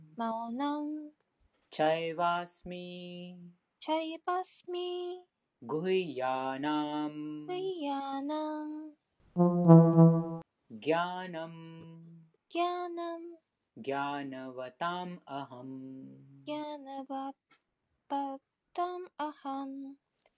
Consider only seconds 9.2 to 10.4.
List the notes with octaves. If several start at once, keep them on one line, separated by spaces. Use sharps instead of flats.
F3
E3
E3